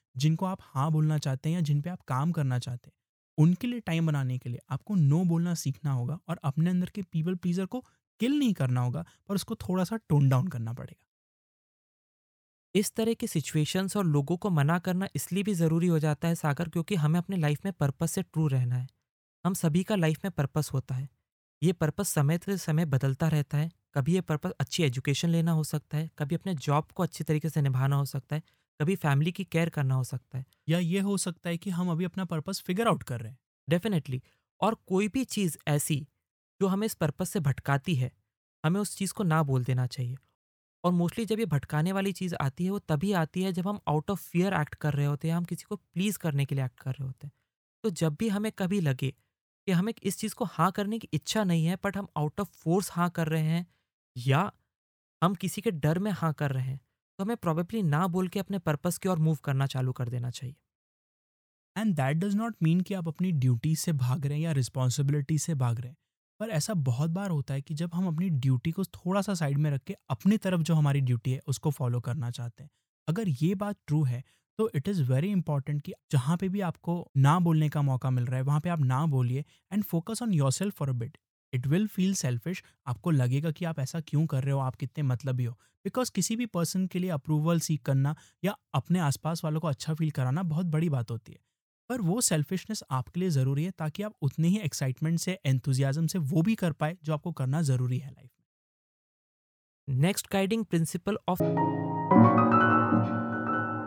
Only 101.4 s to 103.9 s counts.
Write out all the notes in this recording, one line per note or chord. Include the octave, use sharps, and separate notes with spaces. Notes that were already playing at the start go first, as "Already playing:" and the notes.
Already playing: C#3 E3 D#5
A#5
A#2 F#3 B5
C#6
D#6
E6
F#6
E6
A#2 F#3
F#6
E6
F#6